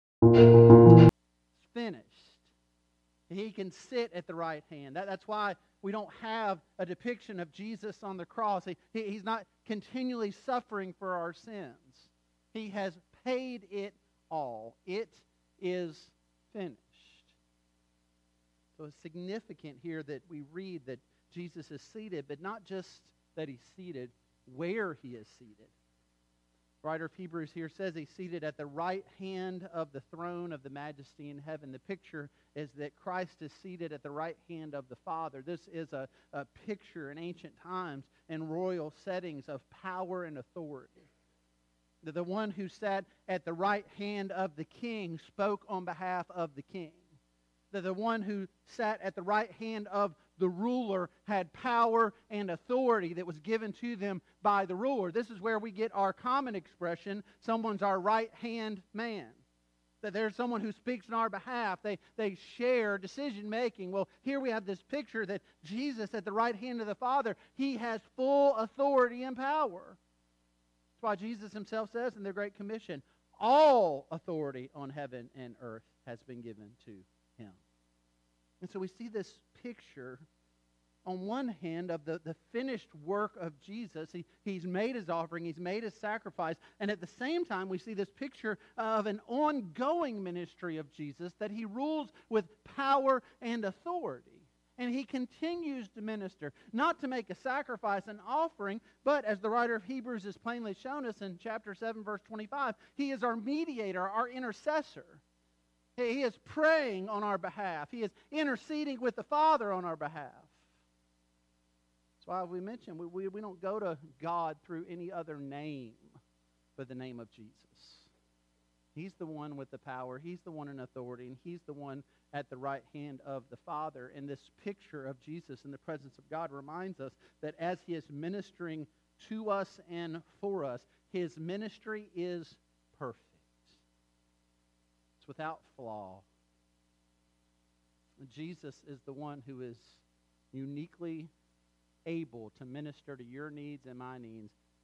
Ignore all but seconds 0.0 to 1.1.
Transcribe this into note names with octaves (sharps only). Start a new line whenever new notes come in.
A#2
A#3
A#2
A#2
E3